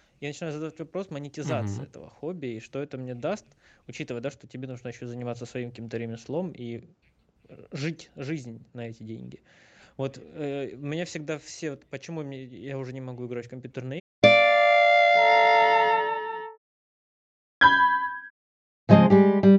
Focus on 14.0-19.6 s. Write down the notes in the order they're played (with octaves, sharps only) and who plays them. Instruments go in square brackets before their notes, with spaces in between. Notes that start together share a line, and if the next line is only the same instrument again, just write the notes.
[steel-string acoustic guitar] D5 [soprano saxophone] F5
[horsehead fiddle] A4 A#5
[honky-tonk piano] B5 G6 G#6
[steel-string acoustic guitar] C#3 F3 G#3 C4 D#5
G3 G#3 G4
G3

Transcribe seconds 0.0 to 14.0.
я начинаю задавать вопрос монетизации угу. этого хобби и что это мне даст, учитывая, да, что тебе нужно еще заниматься своим каким-то ремеслом и жить жизнь на эти деньги. Вот э, меня всегда все, вот, почему мне, я уже не могу играть в компьютерные